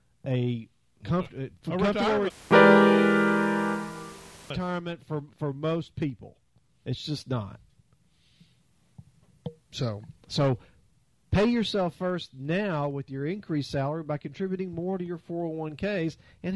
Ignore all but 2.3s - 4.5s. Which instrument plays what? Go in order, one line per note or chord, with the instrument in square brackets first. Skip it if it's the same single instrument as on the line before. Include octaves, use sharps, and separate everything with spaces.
[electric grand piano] E3 G#3 G4 A#4 B4 D5